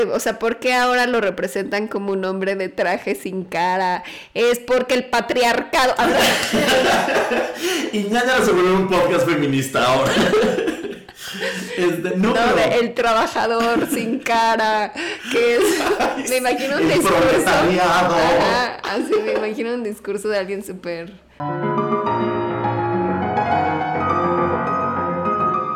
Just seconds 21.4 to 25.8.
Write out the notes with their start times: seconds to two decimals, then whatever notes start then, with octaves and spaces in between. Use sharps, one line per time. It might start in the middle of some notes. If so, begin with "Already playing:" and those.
Already playing: D3 B5
21.48 F3
21.63 G#3
21.77 G#3 D6
21.91 G#3 D6
22.06 A#1 A#5
22.20 G#3
22.35 A#1
22.50 A#1
22.64 A#1 G#5
22.78 A#1
22.93 F#2
23.08 F#1
23.22 G#3 F#5
23.36 F#1 G#5
23.46 F5
23.51 D#3 F#5
23.66 D#3
23.80 D#3 F#5
23.95 F#1
24.00 D#6
24.09 F3 D6
24.24 F2
24.38 F#1
24.53 F#1
24.67 F#1 D#6
24.82 F#1
24.97 F2
25.11 F3
25.25 G#3 D#6
25.39 D2 D#6
25.54 D6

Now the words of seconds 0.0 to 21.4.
O sea, ¿por qué ahora lo representan como un hombre de traje sin cara? Es porque el patriarcado. Y ñaña se vuelve un podcast feminista ahora. Este, no, No, pero- el trabajador sin cara, que es, me imagino un discurso. Ajá, así me imagino un discurso de alguien súper